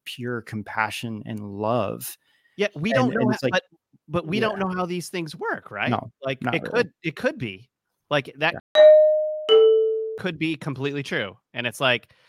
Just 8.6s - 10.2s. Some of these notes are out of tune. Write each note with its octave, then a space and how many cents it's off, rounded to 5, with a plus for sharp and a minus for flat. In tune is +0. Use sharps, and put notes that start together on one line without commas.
D#5 -20
A4 +5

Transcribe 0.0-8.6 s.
pure compassion and love. Yeah, we don't know, and like- but but we don't know how these things work, right? No, like it really. could it could be like that Yeah.